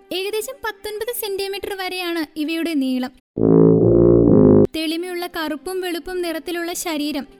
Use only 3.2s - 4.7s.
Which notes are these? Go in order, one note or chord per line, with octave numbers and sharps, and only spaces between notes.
A1
A#1
G#1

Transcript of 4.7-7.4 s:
തെളിമയുള്ള കറുപ്പും വെളുപ്പും നിറത്തിലുള്ള ശരീരം.